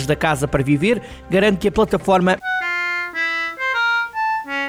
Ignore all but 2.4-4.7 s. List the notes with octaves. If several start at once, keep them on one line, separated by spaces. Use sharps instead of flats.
F#5
F4
E4
C5
A#4
A5
C#4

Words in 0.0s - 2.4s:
da Casa para Viver garante que a plataforma